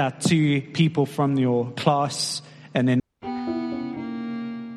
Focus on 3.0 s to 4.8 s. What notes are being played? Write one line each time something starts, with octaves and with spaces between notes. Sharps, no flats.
B3 G4
E4
C#4
A#3 D#4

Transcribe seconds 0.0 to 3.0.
out two people from your class, and then